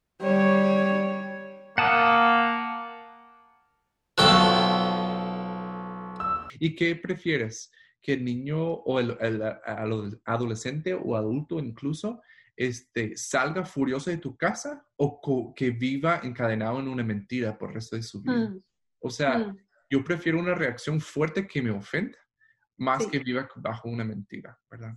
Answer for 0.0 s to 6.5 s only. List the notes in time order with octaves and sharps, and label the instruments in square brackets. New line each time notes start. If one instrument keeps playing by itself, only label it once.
[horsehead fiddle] G3 C#5
[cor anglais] A#3 [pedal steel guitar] F#5 A5 D#6
[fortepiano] B1 C#6 F#6 [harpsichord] F3 A4 G5
[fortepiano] E6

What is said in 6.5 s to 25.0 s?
¿Y qué prefieres? ¿Que el niño o el, adolescente o adulto incluso este, salga furioso de tu casa o que viva encadenado en una mentira por el resto de su vida? Mm. O sea, mm. yo prefiero una reacción fuerte que me ofenda más que viva bajo una mentira, ¿verdad?